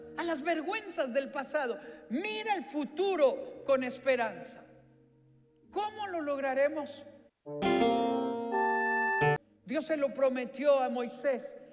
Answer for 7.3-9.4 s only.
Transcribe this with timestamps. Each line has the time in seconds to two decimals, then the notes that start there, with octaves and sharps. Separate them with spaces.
7.46 D3
7.62 A2 C3 G3 C4 F4
7.80 A#3
8.52 G4 A5
9.21 D3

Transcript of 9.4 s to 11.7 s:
Dios se lo prometió a Moisés.